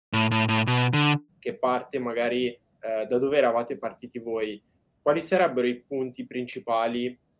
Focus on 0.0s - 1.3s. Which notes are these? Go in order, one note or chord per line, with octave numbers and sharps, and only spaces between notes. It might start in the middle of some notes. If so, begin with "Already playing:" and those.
A2
A2
A2
B2
D3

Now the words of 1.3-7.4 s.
che parte magari eh, da dove eravate partiti voi, quali sarebbero i punti principali